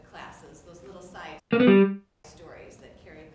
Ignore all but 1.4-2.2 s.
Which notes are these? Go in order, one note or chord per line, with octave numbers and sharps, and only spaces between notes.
A#3
B3
G3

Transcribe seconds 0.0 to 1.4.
classes, those little side